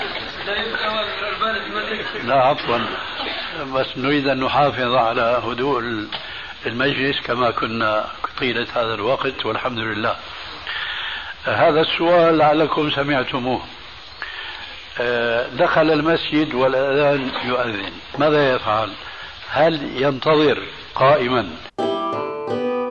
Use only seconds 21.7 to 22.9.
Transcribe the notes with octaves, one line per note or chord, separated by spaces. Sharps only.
G3 E4 G4
D3
B3 G4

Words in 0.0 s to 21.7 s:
لا عفوا بس نريد أن نحافظ على هدوء المجلس كما كنا طيلة هذا الوقت والحمد لله. هذا السؤال لعلكم سمعتموه. آه، دخل المسجد والاذان يؤذن، ماذا يفعل؟ هل ينتظر قائما